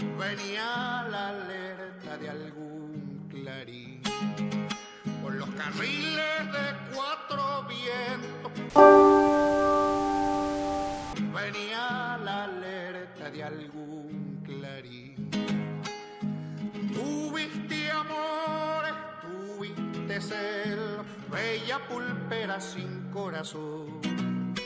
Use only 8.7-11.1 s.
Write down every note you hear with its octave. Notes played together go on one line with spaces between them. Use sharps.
D4 G4